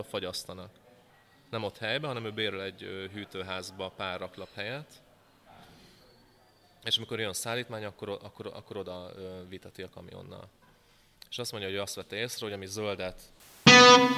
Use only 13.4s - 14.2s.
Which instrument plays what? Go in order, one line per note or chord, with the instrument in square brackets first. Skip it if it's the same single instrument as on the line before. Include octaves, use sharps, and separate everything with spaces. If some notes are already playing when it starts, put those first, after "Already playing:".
[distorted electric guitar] B3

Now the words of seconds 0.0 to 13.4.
fagyasztanak. Nem ott helyben, hanem ő bérel egy hűtőházba pár raklap helyet, és amikor jön a szállítmány, akkor, akkor, akkor oda viteti a kamionnal. És azt mondja, hogy azt vette észre, hogy ami zöldet,